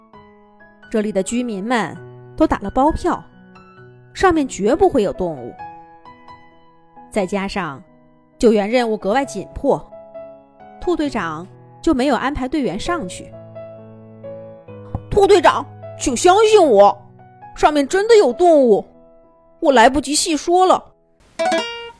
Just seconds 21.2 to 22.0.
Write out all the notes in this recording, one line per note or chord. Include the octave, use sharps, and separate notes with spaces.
E4
F#5
E4
A#4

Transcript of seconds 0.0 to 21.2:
这里的居民们都打了包票，上面绝不会有动物。再加上救援任务格外紧迫，兔队长就没有安排队员上去。兔队长，请相信我，上面真的有动物。我来不及细说了，